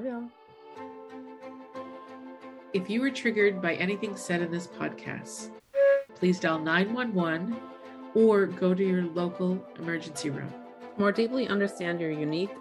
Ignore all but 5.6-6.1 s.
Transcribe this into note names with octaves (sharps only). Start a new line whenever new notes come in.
C#5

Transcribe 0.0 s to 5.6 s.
y'all if you were triggered by anything said in this podcast